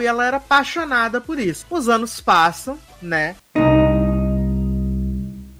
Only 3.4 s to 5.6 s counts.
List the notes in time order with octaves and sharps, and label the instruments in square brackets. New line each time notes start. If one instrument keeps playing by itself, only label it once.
[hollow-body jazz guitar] C2 D#4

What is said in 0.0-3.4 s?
E ela era apaixonada por isso. Os anos passam, né?